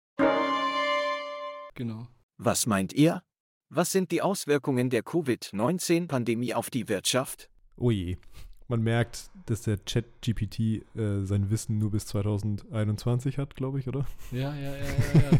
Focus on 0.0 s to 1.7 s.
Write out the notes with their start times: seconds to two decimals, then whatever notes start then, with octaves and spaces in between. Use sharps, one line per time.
0.19 C#4 D#4 A#4 D5 C6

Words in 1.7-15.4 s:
Genau. Was meint ihr? Was sind die Auswirkungen der Covid-19-Pandemie auf die Wirtschaft? Oh je man merkt, dass der Chat-GPT äh, sein Wissen nur bis 2021 hat, glaube ich, oder? Ja, ja, ja, ja, ja.